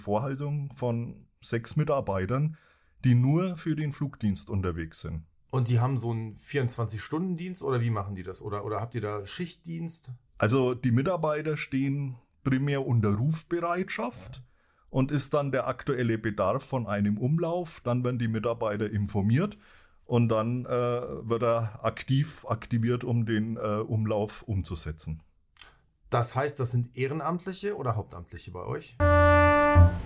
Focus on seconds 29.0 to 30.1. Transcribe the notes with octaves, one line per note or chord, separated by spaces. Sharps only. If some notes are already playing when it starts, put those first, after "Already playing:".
Already playing: F2 D4
F2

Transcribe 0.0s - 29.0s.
Vorhaltung von sechs Mitarbeitern, die nur für den Flugdienst unterwegs sind. Und die haben so einen 24-Stunden-Dienst oder wie machen die das? Oder, oder habt ihr da Schichtdienst? Also die Mitarbeiter stehen primär unter Rufbereitschaft. Ja. und ist dann der aktuelle Bedarf von einem Umlauf. Dann werden die Mitarbeiter informiert und dann äh, wird er aktiv aktiviert, um den äh, Umlauf umzusetzen. Das heißt, das sind Ehrenamtliche oder Hauptamtliche bei euch?